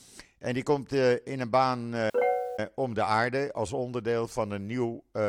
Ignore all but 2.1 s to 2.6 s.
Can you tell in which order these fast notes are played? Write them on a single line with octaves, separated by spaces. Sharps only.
B4 C#5 F#5